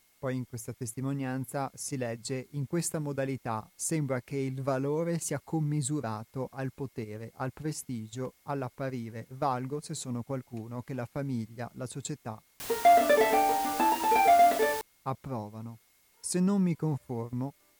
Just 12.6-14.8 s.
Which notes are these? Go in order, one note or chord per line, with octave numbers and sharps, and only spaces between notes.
A#4
D4 F5
D4 E5
D5
A4 E5
D4 G5
A#4
D4
E4 A5
E4 A#5
A5
A#4 G5
D4 F5
D4 F5
E5
A4 D5